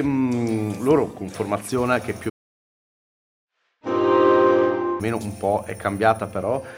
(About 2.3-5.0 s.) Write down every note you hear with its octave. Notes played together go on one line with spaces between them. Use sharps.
G2 A#2 C4 D#4 F4 G4